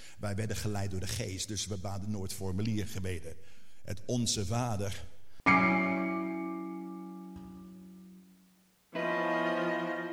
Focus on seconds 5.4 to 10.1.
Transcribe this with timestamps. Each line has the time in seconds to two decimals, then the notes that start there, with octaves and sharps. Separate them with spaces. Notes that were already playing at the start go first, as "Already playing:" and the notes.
5.46 F#3 C#4 E4 D5 D6 C7 C#7
8.95 F3 B3 C#4 E4 F4 B4 D#5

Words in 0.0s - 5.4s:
Wij werden geleid door de Geest, dus we baden nooit formuliergebeden. Het Onze Vader,